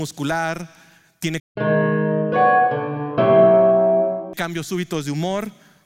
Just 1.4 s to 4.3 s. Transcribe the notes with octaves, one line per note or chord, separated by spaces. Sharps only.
D#3 G#3
B4 C#5 D5 F#5
D3
F#3 C4 E4 G4 C#5 E5